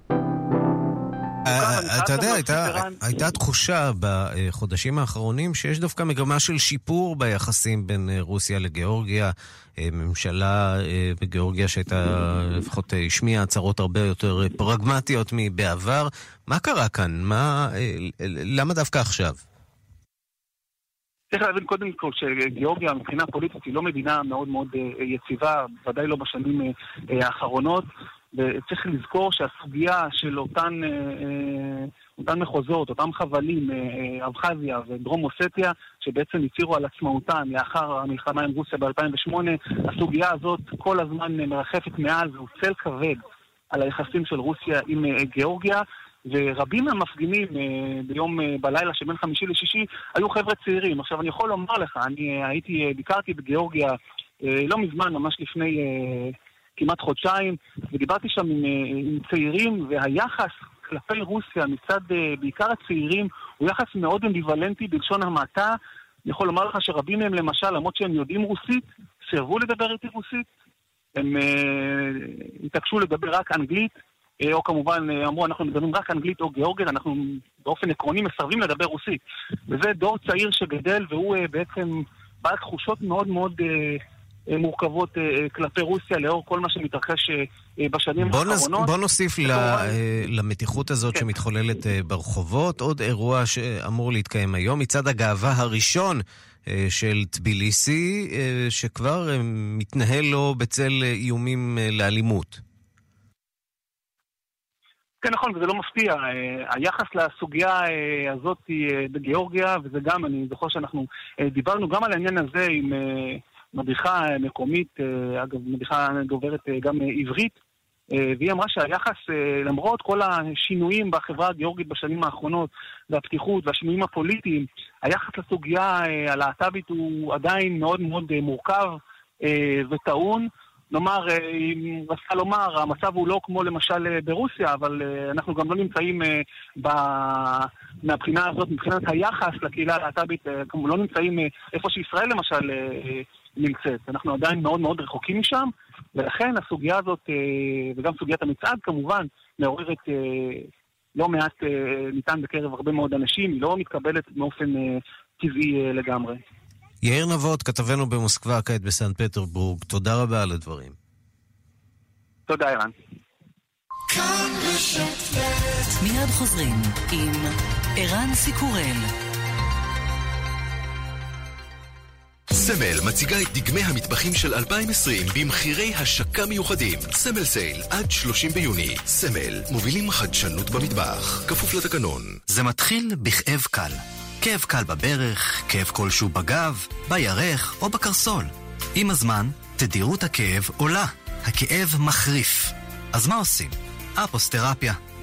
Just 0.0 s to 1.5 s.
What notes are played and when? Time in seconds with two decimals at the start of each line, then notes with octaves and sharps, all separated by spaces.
0.10 C3 E3 B3 D4 G5
0.51 C3 E3 B3 D4 A5
0.93 B2 F#3 C4
1.13 G5
1.23 A5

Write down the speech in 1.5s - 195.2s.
אני חייב אתה יודע, הייתה, הייתה תחושה בחודשים האחרונים שיש דווקא מגמה של שיפור ביחסים בין אה, רוסיה לגיאורגיה. אה, ממשלה אה, בגיאורגיה שהייתה, לפחות אה, השמיעה הצהרות הרבה יותר אה, פרגמטיות מבעבר. מה קרה כאן? מה, אה, למה דווקא עכשיו? צריך להבין קודם כל שגיאורגיה מבחינה פוליטית היא לא מדינה מאוד מאוד אה, יציבה, ודאי לא בשנים אה, אה, האחרונות, וצריך לזכור שהסוגיה של אותן, אה, אה, אותן מחוזות, אותם חבלים, אה, אה, אבחזיה ודרום אוסטיה, שבעצם הצהירו על עצמאותם לאחר המלחמה עם רוסיה ב-2008, הסוגיה הזאת כל הזמן מרחפת מעל והוא צל כבד על היחסים של רוסיה עם אה, גיאורגיה. ורבים מהמפגינים ביום, בלילה שבין חמישי לשישי היו חבר'ה צעירים. עכשיו, אני יכול לומר לך, אני הייתי, ביקרתי בגיאורגיה לא מזמן, ממש לפני כמעט חודשיים, ודיברתי שם עם, עם צעירים, והיחס כלפי רוסיה מצד בעיקר הצעירים הוא יחס מאוד אמביוולנטי בלשון המעטה. אני יכול לומר לך שרבים מהם למשל, למרות שהם יודעים רוסית, סירבו לדבר איתי רוסית. הם אה, התעקשו לדבר רק אנגלית, אה, או כמובן אה, אמרו אנחנו מדברים רק אנגלית או גיאורגית, אנחנו באופן עקרוני מסרבים לדבר רוסית. וזה דור צעיר שגדל והוא אה, בעצם בעל תחושות מאוד מאוד אה, אה, מורכבות אה, אה, כלפי רוסיה לאור כל מה שמתרחש בשנים בוא האחרונות. נס, בוא נוסיף ל, למתיחות הזאת כן. שמתחוללת ברחובות עוד אירוע שאמור להתקיים היום, מצעד הגאווה הראשון של טביליסי, שכבר מתנהל לו בצל איומים לאלימות. כן, נכון, וזה לא מפתיע. היחס לסוגיה הזאת בגיאורגיה, וזה גם, אני זוכר שאנחנו דיברנו גם על העניין הזה עם מדריכה מקומית, אה, אגב, מדריכה דוברת אה, גם עברית, אה, והיא אמרה שהיחס, למרות כל השינויים בחברה הגיאורגית בשנים האחרונות, והפתיחות והשינויים הפוליטיים, היחס לסוגיה הלהט"בית הוא עדיין מאוד מאוד מורכב וטעון. נאמר, היא רצתה לומר, המצב הוא לא כמו למשל ברוסיה, אבל אנחנו גם לא נמצאים ב... מהבחינה הזאת, מבחינת היחס לקהילה הלהט"בית, לא נמצאים איפה שישראל למשל נמצאת. אנחנו עדיין מאוד מאוד רחוקים משם, ולכן הסוגיה הזאת, אה, וגם סוגיית המצעד כמובן, מעוררת אה, לא מעט אה, ניתן בקרב הרבה מאוד אנשים, היא לא מתקבלת באופן טבעי לגמרי. יאיר נבות, כתבנו במוסקבה, כעת בסן פטרבורג, תודה רבה על הדברים. תודה, ערן. מיד חוזרים עם ערן סיקורל. סמל מציגה את דגמי המטבחים של 2020 במחירי השקה מיוחדים. סמל סייל עד 30 ביוני. סמל, מובילים חדשנות במטבח. כפוף לתקנון. זה מתחיל בכאב קל. כאב קל בברך, כאב כלשהו בגב, בירך או בקרסול. עם הזמן, תדירות הכאב עולה. הכאב מחריף. אז מה עושים? אפוסטרפיה.